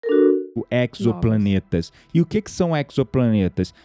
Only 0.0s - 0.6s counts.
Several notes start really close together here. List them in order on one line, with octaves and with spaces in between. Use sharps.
A#4 A4 D4 F#4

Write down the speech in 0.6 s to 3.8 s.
mil exoplanetas. E o que, que são exoplanetas?